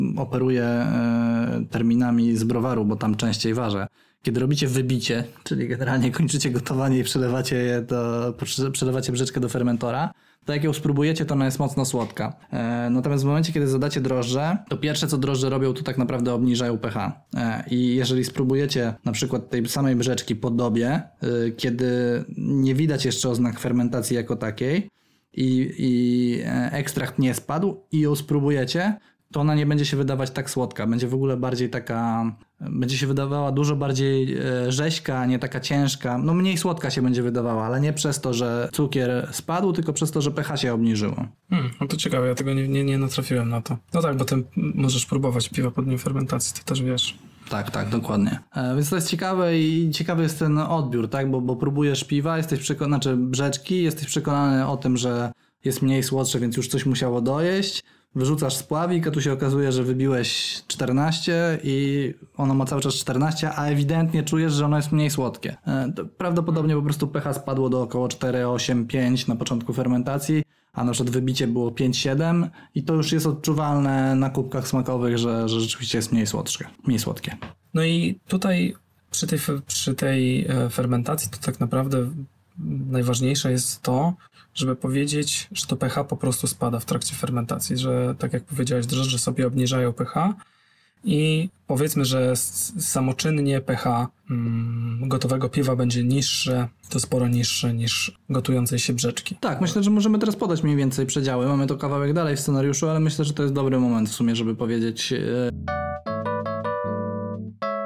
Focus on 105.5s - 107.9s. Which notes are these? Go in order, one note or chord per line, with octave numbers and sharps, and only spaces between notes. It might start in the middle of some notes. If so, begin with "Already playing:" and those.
Already playing: E2 C#3 G#3
D5 F#5
G#2 E3 A3 C#5 E5
B4 D5
C#5 E5
B4 D5
G#2 F#3 A3
G#3 C#5 E5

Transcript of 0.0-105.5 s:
operuję e, terminami z browaru, bo tam częściej ważę. Kiedy robicie wybicie, czyli generalnie kończycie gotowanie i przelewacie je do, przelewacie brzeczkę do fermentora, to jak ją spróbujecie, to ona jest mocno słodka. E, natomiast w momencie, kiedy zadacie drożdże, to pierwsze co drożdże robią, to tak naprawdę obniżają pH. E, I jeżeli spróbujecie na przykład tej samej brzeczki po dobie, e, kiedy nie widać jeszcze oznak fermentacji jako takiej, i, i ekstrakt nie spadł i ją spróbujecie, to ona nie będzie się wydawać tak słodka. Będzie w ogóle bardziej taka, będzie się wydawała dużo bardziej e, rzeźka, nie taka ciężka. No mniej słodka się będzie wydawała, ale nie przez to, że cukier spadł, tylko przez to, że pH się obniżyło. Hmm, no to ciekawe, ja tego nie, nie, nie natrafiłem na to. No tak, bo ty możesz próbować piwa pod nim fermentacji, to też wiesz. Tak, tak, dokładnie. E, więc to jest ciekawe i ciekawy jest ten odbiór, tak? Bo, bo próbujesz piwa, jesteś przekonany, znaczy brzeczki, jesteś przekonany o tym, że jest mniej słodsze, więc już coś musiało dojeść wyrzucasz spławik, a tu się okazuje, że wybiłeś 14 i ono ma cały czas 14, a ewidentnie czujesz, że ono jest mniej słodkie. E, prawdopodobnie po prostu pH spadło do około 4, 8, 5 na początku fermentacji, a na przykład wybicie było 5-7 i to już jest odczuwalne na kubkach smakowych, że, że rzeczywiście jest mniej słodkie. Mniej słodkie. No i tutaj przy tej, przy tej e, fermentacji to tak naprawdę najważniejsze jest to, żeby powiedzieć, że to pH po prostu spada w trakcie fermentacji, że tak jak powiedziałeś, drożdże sobie obniżają pH i powiedzmy, że samoczynnie pH mm, gotowego piwa będzie niższe, to sporo niższe niż gotującej się brzeczki. Tak, myślę, że możemy teraz podać mniej więcej przedziały. Mamy to kawałek dalej w scenariuszu, ale myślę, że to jest dobry moment w sumie, żeby powiedzieć, yy,